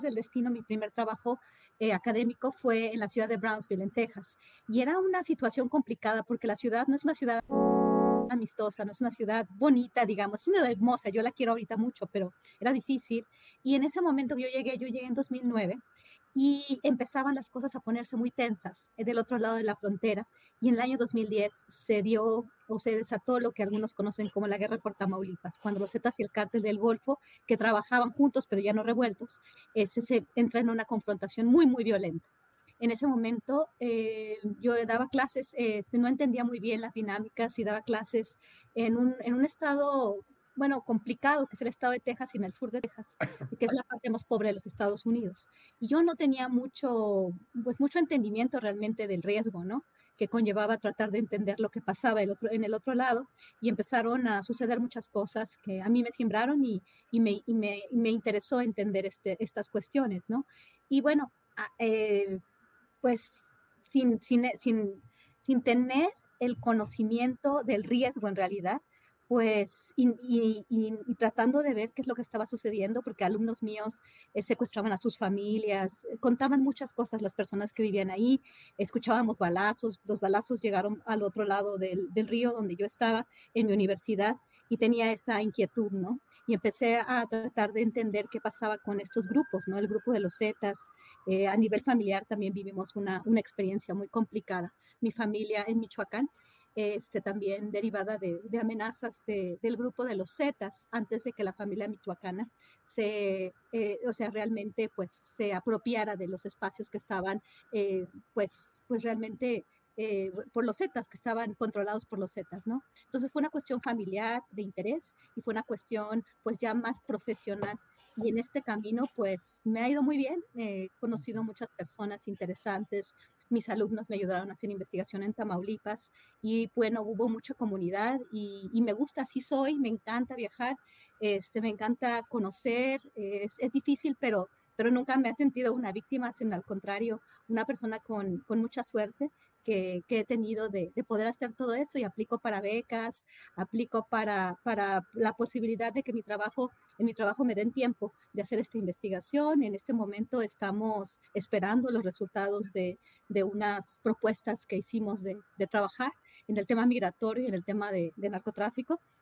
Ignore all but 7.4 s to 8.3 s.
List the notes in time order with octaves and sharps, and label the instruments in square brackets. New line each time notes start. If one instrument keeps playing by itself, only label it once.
[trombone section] F#3 A3 B3 C#4